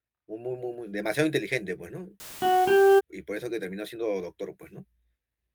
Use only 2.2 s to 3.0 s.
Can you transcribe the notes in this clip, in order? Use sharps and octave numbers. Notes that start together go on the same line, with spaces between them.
F#4
G4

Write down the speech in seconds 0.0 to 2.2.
muy- muy- demasiado inteligente, pues, ¿no?